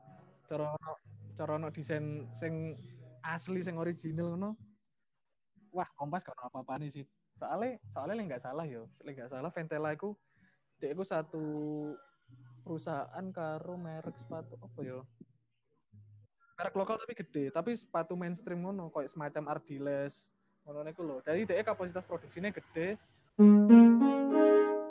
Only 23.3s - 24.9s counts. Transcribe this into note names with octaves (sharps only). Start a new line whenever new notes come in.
G#3
A#3
C#4
D#4 G#4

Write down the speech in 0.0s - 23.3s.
Cara ono cara desain sing asli sing original ngono. Wah, Kompas gak apa-apa nih sih. Soalnya soalnya nggak salah yo, nggak salah Ventela iku dia iku satu perusahaan karo merek sepatu apa yo? Merek lokal tapi gede, tapi sepatu mainstream ngono, kayak semacam Ardiles, ngono niku lho. Jadi dia kapasitas produksinya gede,